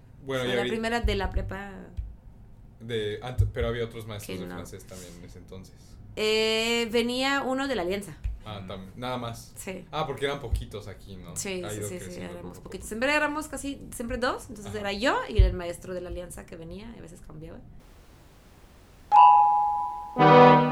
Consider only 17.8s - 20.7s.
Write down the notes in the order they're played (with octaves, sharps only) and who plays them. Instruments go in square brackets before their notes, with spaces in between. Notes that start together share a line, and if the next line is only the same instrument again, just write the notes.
[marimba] G#5 A5 B5
[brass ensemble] D#3 G3 B3